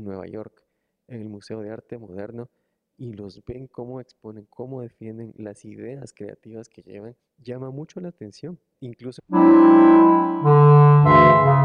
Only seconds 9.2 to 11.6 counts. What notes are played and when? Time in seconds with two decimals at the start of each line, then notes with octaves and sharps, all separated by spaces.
9.31 F#3 G#3 C4 D4 E4
10.43 D3
11.03 D2 G2 C#3 E3 E5 C6
11.41 C#3